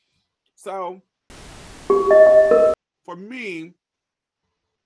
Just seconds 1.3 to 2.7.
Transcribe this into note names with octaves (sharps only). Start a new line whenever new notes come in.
G4
D#5
D#5
A#4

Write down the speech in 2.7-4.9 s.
for me,